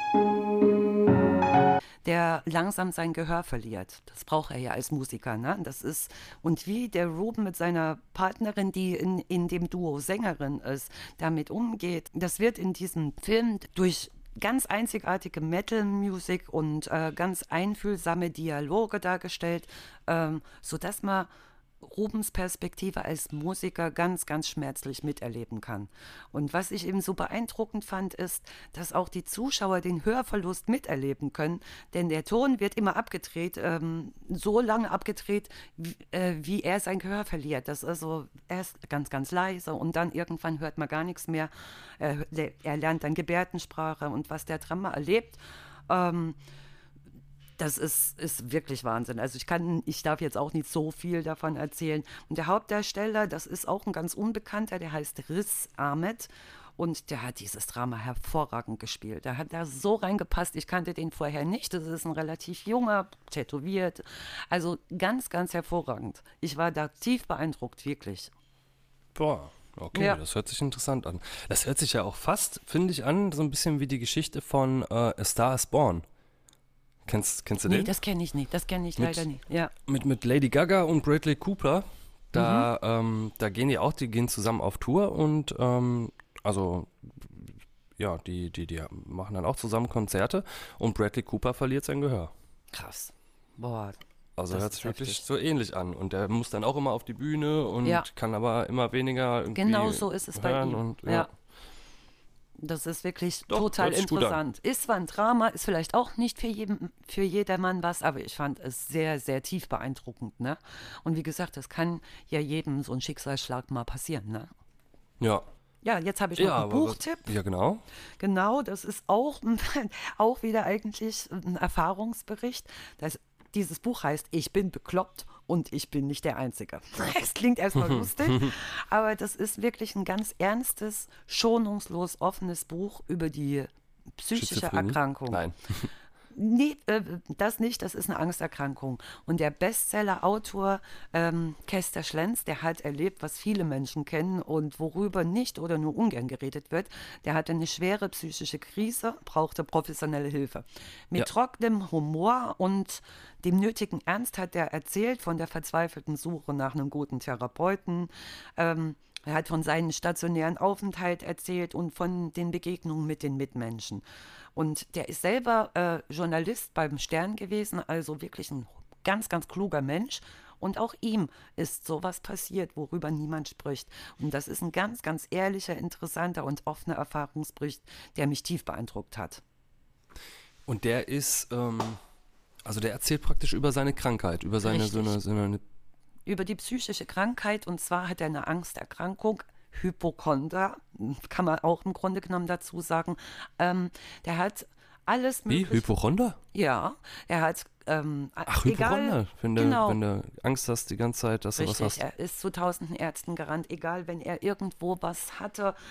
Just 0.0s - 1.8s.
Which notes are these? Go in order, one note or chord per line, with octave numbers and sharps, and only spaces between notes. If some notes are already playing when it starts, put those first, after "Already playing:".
Already playing: G#5
G#3
G#3
F#2
G#5
C#3 F#5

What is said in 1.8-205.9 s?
der langsam sein Gehör verliert. Das braucht er ja als Musiker. Ne? Das ist, und wie der Ruben mit seiner Partnerin, die in, in dem Duo Sängerin ist, damit umgeht, das wird in diesem Film durch ganz einzigartige Metal-Music und äh, ganz einfühlsame Dialoge dargestellt, ähm, sodass man Rubens Perspektive als Musiker ganz, ganz schmerzlich miterleben kann. Und was ich eben so beeindruckend fand, ist, dass auch die Zuschauer den Hörverlust miterleben können, denn der Ton wird immer abgedreht, ähm, so lange abgedreht, wie, äh, wie er sein Gehör verliert. Das ist also erst ganz, ganz leise und dann irgendwann hört man gar nichts mehr. Er, er lernt dann Gebärdensprache und was der Drama erlebt. Ähm, das ist, ist wirklich Wahnsinn. Also ich kann, ich darf jetzt auch nicht so viel davon erzählen. Und der Hauptdarsteller, das ist auch ein ganz Unbekannter, der heißt Riz Ahmed. Und der hat dieses Drama hervorragend gespielt. Da hat er so reingepasst. Ich kannte den vorher nicht. Das ist ein relativ junger, tätowiert. Also ganz, ganz hervorragend. Ich war da tief beeindruckt, wirklich. boah, okay, Ja. das hört sich interessant an. Das hört sich ja auch fast, finde ich, an, so ein bisschen wie die Geschichte von äh, A Star is Born. Kennst, kennst du Nee, den? das kenne ich nicht. Das kenne ich Mit- leider nicht. Ja. mit, mit Lady Gaga und Bradley Cooper. Da, Mhm. ähm, da gehen die auch, die gehen zusammen auf Tour und ähm, also ja, die, die, die machen dann auch zusammen Konzerte und Bradley Cooper verliert sein Gehör. Krass. Boah. Also hört sich wirklich so ähnlich an. Und der muss dann auch immer auf die Bühne und Ja. kann aber immer weniger irgendwie Genau so ist es bei ihm. Und, ja. Das ist wirklich Doch, total interessant. Ist zwar ein Drama, ist vielleicht auch nicht für, jeden, für jedermann was, aber ich fand es sehr, sehr tief beeindruckend. Ne? Und wie gesagt, das kann ja jedem so ein Schicksalsschlag mal passieren. Ne? Ja. Ja, jetzt habe ich noch Ja, einen aber was- Buchtipp. Ja, genau. Genau, das ist auch, auch wieder eigentlich ein Erfahrungsbericht. Das, dieses Buch heißt Ich bin bekloppt und ich bin nicht der Einzige. Es klingt erstmal lustig, aber das ist wirklich ein ganz ernstes, schonungslos offenes Buch über die psychische? Erkrankung. Nein. Nee, äh, das nicht, das ist eine Angsterkrankung. Und der Bestseller-Autor ähm, Kester Schlenz, der hat erlebt, was viele Menschen kennen und worüber nicht oder nur ungern geredet wird. Der hatte eine schwere psychische Krise, brauchte professionelle Hilfe. Mit Ja. trockenem Humor und dem nötigen Ernst hat er erzählt von der verzweifelten Suche nach einem guten Therapeuten. Ähm, er hat von seinem stationären Aufenthalt erzählt und von den Begegnungen mit den Mitmenschen. Und der ist selber äh, Journalist beim Stern gewesen, also wirklich ein ganz, ganz kluger Mensch. Und auch ihm ist sowas passiert, worüber niemand spricht. Und das ist ein ganz, ganz ehrlicher, interessanter und offener Erfahrungsbericht, der mich tief beeindruckt hat. Und der ist ähm, Also der erzählt praktisch über seine Krankheit, über seine so eine, so eine über die psychische Krankheit und zwar hat er eine Angsterkrankung. Hypochonder, kann man auch im Grunde genommen dazu sagen. Ähm, der hat alles Wie? mögliche. Hypochonder? Ja, er hat ähm, Ach, egal. Wenn, du, genau, wenn du Angst hast die ganze Zeit, dass du was Richtig, hast. er ist zu tausenden Ärzten gerannt, egal, wenn er irgendwo was hatte,